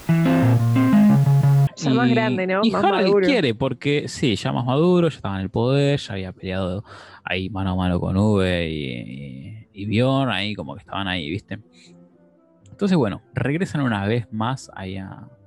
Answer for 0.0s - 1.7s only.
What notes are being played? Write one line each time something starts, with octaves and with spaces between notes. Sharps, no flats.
E3
C4
A#2
A#2
C4
G#3
C#3
C#3
C#3